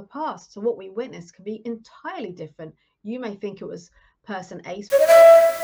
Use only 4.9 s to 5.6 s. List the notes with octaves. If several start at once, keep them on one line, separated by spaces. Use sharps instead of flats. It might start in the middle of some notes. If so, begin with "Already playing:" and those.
C#5
D#5
E5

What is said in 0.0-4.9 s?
past. So what we witness can be entirely different. You may think it was person A's